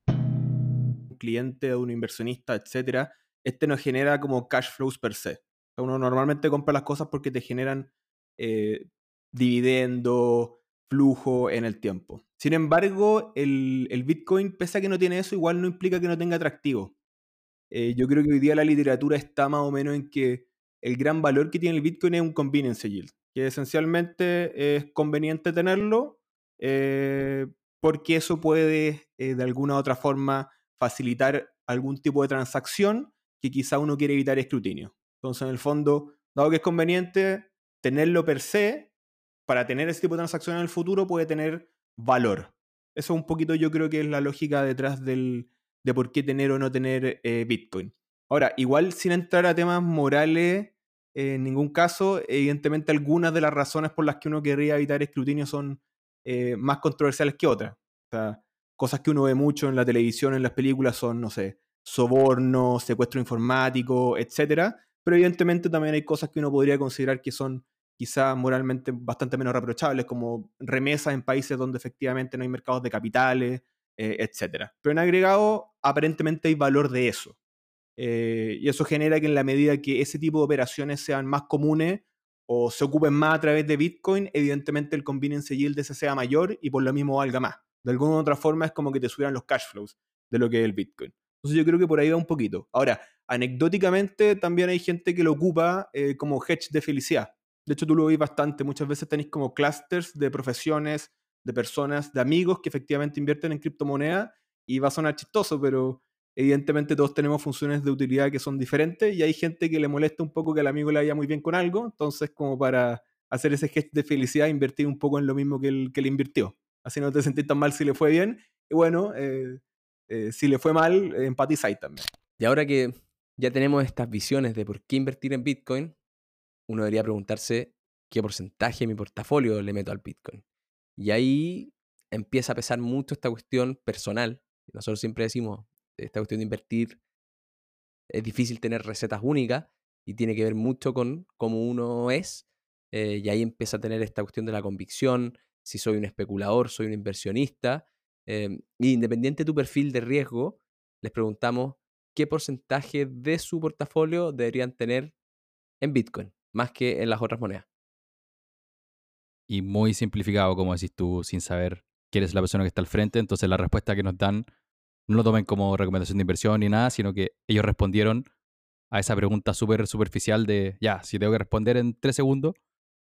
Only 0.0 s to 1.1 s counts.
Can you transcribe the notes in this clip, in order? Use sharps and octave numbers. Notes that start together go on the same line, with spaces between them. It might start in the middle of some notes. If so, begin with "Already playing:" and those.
B2 D#3 G#3 A3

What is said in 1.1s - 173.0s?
un cliente, de un inversionista, etc., este no genera como cash flows per se. Uno normalmente compra las cosas porque te generan eh, dividendo, flujo en el tiempo. Sin embargo, el, Bitcoin, pese a que no tiene eso, igual no implica que no tenga atractivo. Eh, yo creo que hoy día la literatura está más o menos en que el gran valor que tiene el Bitcoin es un convenience yield, que esencialmente es conveniente tenerlo eh, porque eso puede de alguna u otra forma facilitar algún tipo de transacción que quizá uno quiere evitar escrutinio. Entonces, en el fondo, dado que es conveniente tenerlo per se, para tener ese tipo de transacción en el futuro puede tener valor. Eso un poquito yo creo que es la lógica detrás del, de por qué tener o no tener eh, Bitcoin. Ahora, igual sin entrar a temas morales, en ningún caso, evidentemente algunas de las razones por las que uno querría evitar escrutinio son eh, más controversiales que otras. O sea, cosas que uno ve mucho en la televisión, en las películas son, no sé, soborno, secuestro informático, etcétera, pero evidentemente también hay cosas que uno podría considerar que son quizás moralmente bastante menos reprochables, como remesas en países donde efectivamente no hay mercados de capitales, eh, etc. Pero en agregado, aparentemente hay valor de eso. Eh, y eso genera que en la medida que ese tipo de operaciones sean más comunes o se ocupen más a través de Bitcoin, evidentemente el convenience yield de ese sea mayor y por lo mismo valga más. De alguna u otra forma es como que te subieran los cash flows de lo que es el Bitcoin. Entonces yo creo que por ahí va un poquito. Ahora, anecdóticamente también hay gente que lo ocupa eh, como hedge de felicidad. De hecho, tú lo ves bastante. Muchas veces tenéis como clusters de profesiones, de personas, de amigos que efectivamente invierten en criptomonedas y va a sonar chistoso, pero evidentemente todos tenemos funciones de utilidad que son diferentes y hay gente que le molesta un poco que al amigo le vaya muy bien con algo, entonces como para hacer ese hedge de felicidad, invertir un poco en lo mismo que, el, que le invirtió. Así no te sentís tan mal si le fue bien. Y bueno, eh, eh, si le fue mal, empatizáis también. Y ahora que ya tenemos estas visiones de por qué invertir en Bitcoin, uno debería preguntarse qué porcentaje de mi portafolio le meto al Bitcoin. Y ahí empieza a pesar mucho esta cuestión personal. Nosotros siempre decimos, esta cuestión de invertir, es difícil tener recetas únicas y tiene que ver mucho con cómo uno es. Eh, y ahí empieza a tener esta cuestión de la convicción, si soy un especulador, soy un inversionista, Em, independiente de tu perfil de riesgo, les preguntamos qué porcentaje de su portafolio deberían tener en Bitcoin, más que en las otras monedas. Y muy simplificado, como decís tú, sin saber quién es la persona que está al frente. Entonces la respuesta que nos dan no lo tomen como recomendación de inversión ni nada, sino que ellos respondieron a esa pregunta súper superficial de, ya, si tengo que responder en tres segundos,